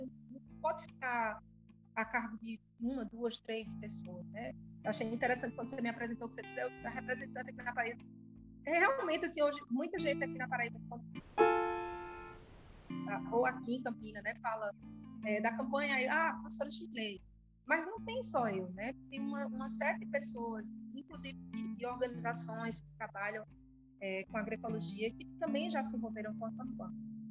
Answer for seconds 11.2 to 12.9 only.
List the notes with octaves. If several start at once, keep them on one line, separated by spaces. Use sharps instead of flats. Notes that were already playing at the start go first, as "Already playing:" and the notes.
F4 A4 G#5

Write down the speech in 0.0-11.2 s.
Não, não pode ficar a cargo de uma, duas, três pessoas, né? Achei interessante quando você me apresentou que você é a representante aqui na Paraíba. Realmente, assim, hoje, muita gente aqui na Paraíba